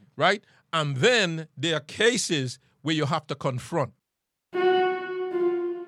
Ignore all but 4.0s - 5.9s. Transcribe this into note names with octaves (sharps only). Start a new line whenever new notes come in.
F#4
F4